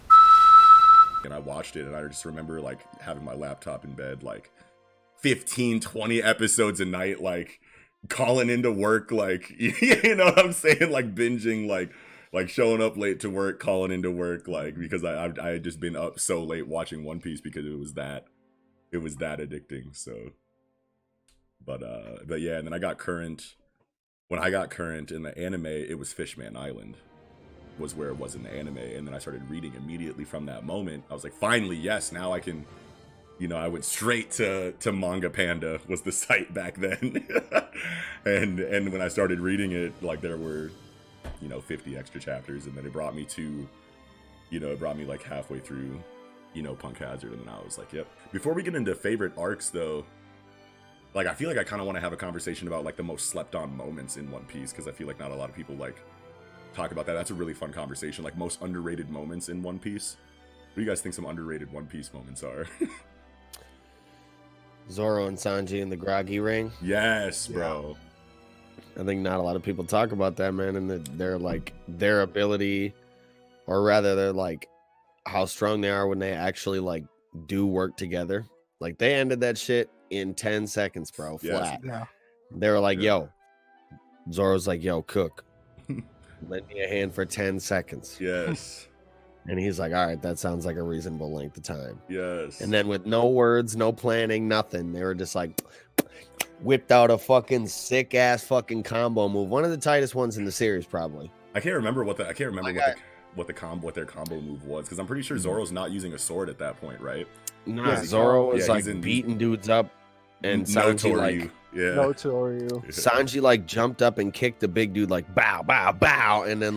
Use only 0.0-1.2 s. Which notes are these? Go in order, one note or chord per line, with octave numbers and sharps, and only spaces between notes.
E6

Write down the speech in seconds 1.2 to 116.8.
And I watched it, and I just remember like having my laptop in bed, like 15, 20 episodes a night, like calling into work, like you know what I'm saying, like binging, like like showing up late to work, calling into work, like because I I, I had just been up so late watching One Piece because it was that it was that addicting. So, but uh, but yeah, and then I got current. When I got current in the anime, it was Fishman Island was where it was in the anime, and then I started reading immediately from that moment. I was like, finally, yes, now I can. You know, I went straight to to Manga Panda was the site back then, and and when I started reading it, like there were, you know, fifty extra chapters, and then it brought me to, you know, it brought me like halfway through, you know, Punk Hazard, and then I was like, yep. Before we get into favorite arcs, though, like I feel like I kind of want to have a conversation about like the most slept on moments in One Piece because I feel like not a lot of people like talk about that. That's a really fun conversation. Like most underrated moments in One Piece. What do you guys think some underrated One Piece moments are? Zoro and Sanji in the groggy ring. yes, bro. I think not a lot of people talk about that, man, and the, their like their ability, or rather, they're like how strong they are when they actually like do work together. Like they ended that shit in ten seconds, bro. Yes. Flat. Yeah. They were like, Yeah. "Yo," Zoro's like, "Yo, cook, lend me a hand for ten seconds," Yes. and he's like, "All right, that sounds like a reasonable length of time." Yes. And then with no words, no planning, nothing, they were just like whipped out a fucking sick ass fucking combo move. One of the tightest ones in the series, probably. I can't remember what the I can't remember Like what the what the combo what their combo move was because I'm pretty sure hmm. Zoro's not using a sword at that point, right? Nah, Yeah, Zoro yeah, like in- beating dudes up, and Sanji Notoryu. like yeah. No Toryu. Sanji like jumped up and kicked the big dude like bow bow bow, and then